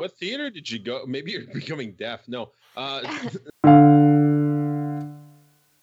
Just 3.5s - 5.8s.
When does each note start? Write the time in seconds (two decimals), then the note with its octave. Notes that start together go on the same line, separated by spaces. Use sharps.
3.64 D3 F5